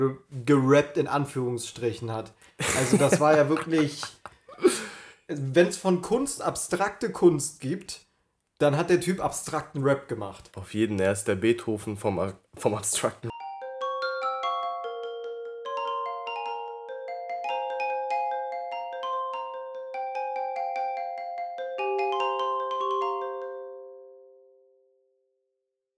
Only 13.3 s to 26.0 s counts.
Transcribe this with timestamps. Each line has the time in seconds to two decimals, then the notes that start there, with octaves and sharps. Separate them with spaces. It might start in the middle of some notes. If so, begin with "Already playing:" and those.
Already playing: A#5
13.40 G5
13.62 C5
13.81 C5 C#6
14.02 C5 F6
14.22 G5 E6
14.43 F5 C#6
14.63 F5
14.84 A#4
15.03 A#4
15.24 A#4
15.45 A#4
15.65 C#5 C6
15.77 A#5
15.85 A#4 C6
16.06 F5
16.26 A#4 A#5
16.36 G#5
16.46 A#4 A#5
16.68 A#4
16.89 C5
17.08 F5
17.30 F5
17.44 G#5
17.49 C5 A#5
17.70 C5
17.80 G#5
17.90 C5
18.11 F5 G#5
18.31 C5
18.52 F5
18.72 F5 A#5
18.93 C5
19.03 C6
19.13 C5
19.33 C5 A#5
19.54 C5
19.75 C5
19.94 C5 G5
20.15 C5 G#5
20.36 C5 G5
20.56 F5 G5
20.76 C5 G5
20.97 F5
21.18 F5
21.38 F5
21.58 C5
21.78 G4 G#5
21.99 F5 G#5
22.12 C6
22.20 C5 A#5
22.39 C5 C6
22.60 C5
22.71 C6
22.80 G4 C#6
22.91 C6
23.01 F5 A#5
23.21 C5
23.42 C5